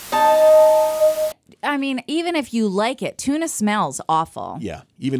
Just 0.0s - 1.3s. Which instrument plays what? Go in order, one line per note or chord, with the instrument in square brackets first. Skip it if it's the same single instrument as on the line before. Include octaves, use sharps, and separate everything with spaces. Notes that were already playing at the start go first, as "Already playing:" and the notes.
[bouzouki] D#4 D#5 A5